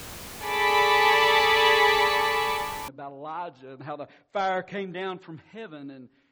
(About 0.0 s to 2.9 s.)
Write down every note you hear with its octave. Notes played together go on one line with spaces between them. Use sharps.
G#4 A4 D5 A5 B5 C#6